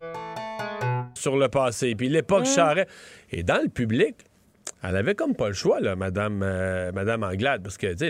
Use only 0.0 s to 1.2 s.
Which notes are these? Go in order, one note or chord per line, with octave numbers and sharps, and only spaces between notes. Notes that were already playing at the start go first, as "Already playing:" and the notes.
Already playing: E3
A3
A3
G#3
B2